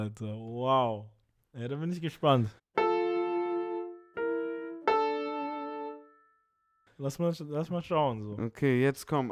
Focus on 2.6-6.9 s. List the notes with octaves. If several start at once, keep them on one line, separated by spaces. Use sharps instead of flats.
F4 A4
E4 A#4
D4 A4